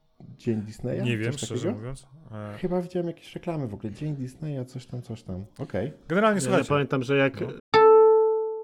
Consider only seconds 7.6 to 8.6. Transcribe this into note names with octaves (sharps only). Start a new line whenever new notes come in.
A4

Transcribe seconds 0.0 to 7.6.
Dzień Disneya? Nie wiem, szczerze takiego? mówiąc. E, Chyba widziałem jakieś reklamy w ogóle. Dzień Disneya, coś tam, coś tam. Okej. Generalnie Ja słuchajcie, pamiętam, że jak, No.